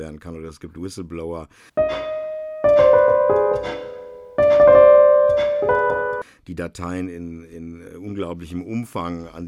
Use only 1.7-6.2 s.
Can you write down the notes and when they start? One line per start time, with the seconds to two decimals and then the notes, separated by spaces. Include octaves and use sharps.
1.77 D#5
2.64 D5
2.79 C5
2.93 B4
3.08 B4
3.30 G#4
3.51 B4
4.38 D5
4.60 D5
4.67 C5
4.75 D5
5.62 G#4
5.69 B4
5.90 B4